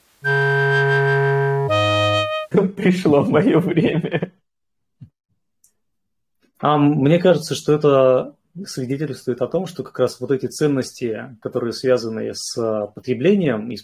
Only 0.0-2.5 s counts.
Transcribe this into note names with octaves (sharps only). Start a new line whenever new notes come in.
C#3 G6
G#2 D#5